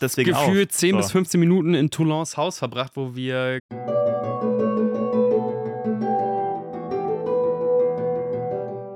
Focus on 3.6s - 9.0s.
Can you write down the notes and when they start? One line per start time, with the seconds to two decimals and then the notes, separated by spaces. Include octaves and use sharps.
3.71 B2
3.88 B2 D5
4.06 B2 D5
4.23 B2 C#5
4.41 A3 B4
4.59 A3 C#5
4.77 A3 B4
4.94 B2 C#5
5.12 A3 B4
5.31 B2 A4
5.48 B2
5.65 B2
5.84 A3
6.01 B2 G4
6.19 G3
6.38 E2
6.55 E2
6.73 E2 F#4
6.91 E2 G4
7.08 E2 A4
7.26 E2 B4
7.44 E2
7.61 E2
7.79 E2
7.98 B2
8.15 E2
8.33 B2
8.51 G3
8.68 G3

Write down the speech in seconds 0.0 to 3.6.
deswegen gefühlt auf. 10 So. bis 15 Minuten in Toulons Haus verbracht, wo wir